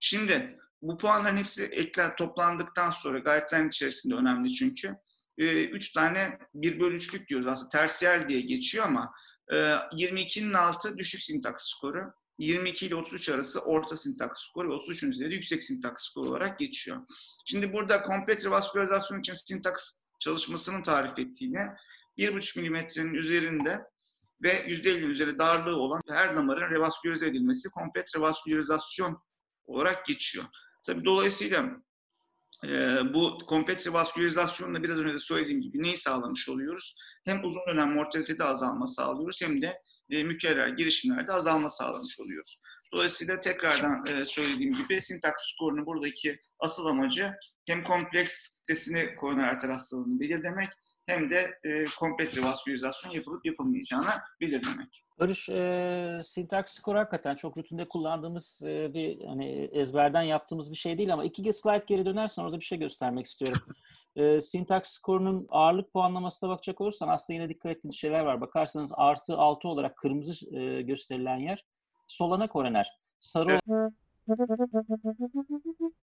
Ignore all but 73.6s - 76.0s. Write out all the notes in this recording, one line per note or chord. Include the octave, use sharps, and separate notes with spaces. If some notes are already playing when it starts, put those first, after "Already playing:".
A3
A3
B3
A3
B3
A3
A3
A3
B3
C#4
D4
E4
E4